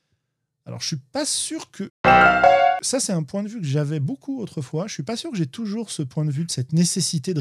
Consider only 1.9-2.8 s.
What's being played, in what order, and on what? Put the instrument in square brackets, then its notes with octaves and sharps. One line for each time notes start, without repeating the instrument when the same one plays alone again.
[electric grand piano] B1 C5 G5 E7
F5 F6
C#5 F5 F#5